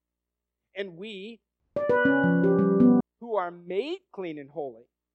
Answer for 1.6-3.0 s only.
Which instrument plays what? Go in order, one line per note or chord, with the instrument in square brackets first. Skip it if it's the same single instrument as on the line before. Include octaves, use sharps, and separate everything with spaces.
[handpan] D5
B4
C#4
F3
G4
G3
B3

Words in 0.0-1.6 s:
And we,